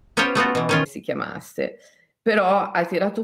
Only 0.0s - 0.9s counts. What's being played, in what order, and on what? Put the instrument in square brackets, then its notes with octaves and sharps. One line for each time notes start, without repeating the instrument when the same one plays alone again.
[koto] B3 C#4 F4 G4 C5 C#5
A3 B3 F4 F#4
B2 E3
D#3 C#4 F4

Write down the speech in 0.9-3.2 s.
si chiamasse, però ha tirato